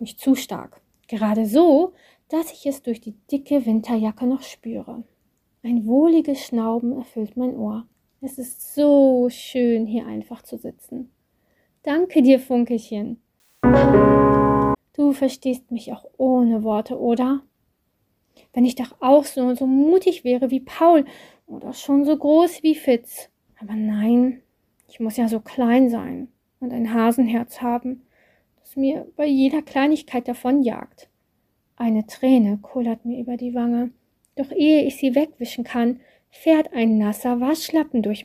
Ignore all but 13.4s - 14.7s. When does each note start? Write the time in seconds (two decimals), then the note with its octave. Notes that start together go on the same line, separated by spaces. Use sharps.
13.63 C#2 B2 B3
13.74 C#4
13.84 C#4
13.94 G#3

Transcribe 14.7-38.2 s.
Du verstehst mich auch ohne Worte, oder? Wenn ich doch auch so, so mutig wäre wie Paul oder schon so groß wie Fitz. Aber nein, ich muss ja so klein sein und ein Hasenherz haben, das mir bei jeder Kleinigkeit davonjagt. Eine Träne kullert mir über die Wange, doch ehe ich sie wegwischen kann, fährt ein nasser Waschlappen durch